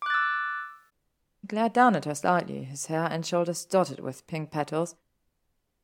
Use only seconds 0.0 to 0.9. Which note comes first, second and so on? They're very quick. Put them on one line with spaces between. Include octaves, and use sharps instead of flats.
D6 F#6 A6 E6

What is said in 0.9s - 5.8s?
He glared down at her slightly, his hair and shoulders dotted with pink petals.